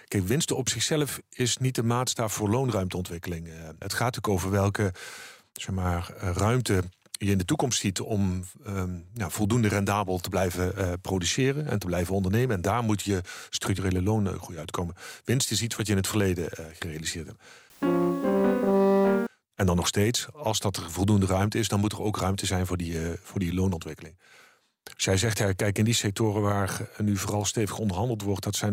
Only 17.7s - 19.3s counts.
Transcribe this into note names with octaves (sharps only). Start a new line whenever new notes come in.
F3 C#4
G3 C4
B3
G3
A#3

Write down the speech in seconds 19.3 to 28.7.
En dan nog steeds, als dat er voldoende ruimte is, dan moet er ook ruimte zijn voor die, uh, voor die loonontwikkeling. Jij zegt, ja, kijk, in die sectoren waar nu vooral stevig onderhandeld wordt, dat zijn